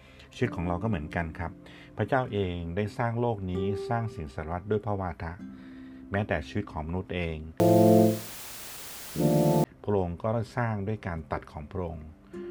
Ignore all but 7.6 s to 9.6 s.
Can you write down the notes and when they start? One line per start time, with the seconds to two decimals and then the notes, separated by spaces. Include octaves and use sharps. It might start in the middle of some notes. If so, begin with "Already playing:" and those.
Already playing: A2 F3 A3
9.16 D#2 D3 F3 A3 D4